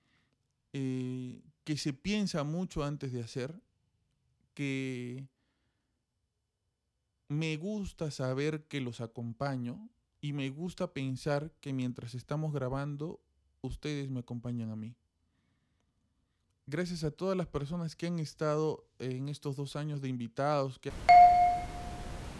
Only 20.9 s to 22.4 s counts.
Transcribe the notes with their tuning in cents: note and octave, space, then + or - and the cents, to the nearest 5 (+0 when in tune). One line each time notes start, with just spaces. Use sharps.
F5 +30